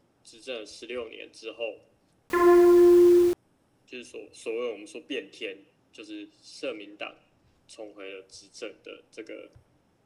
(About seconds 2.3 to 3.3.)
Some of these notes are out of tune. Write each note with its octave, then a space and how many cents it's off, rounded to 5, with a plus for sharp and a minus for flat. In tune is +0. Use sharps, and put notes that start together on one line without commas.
F4 +10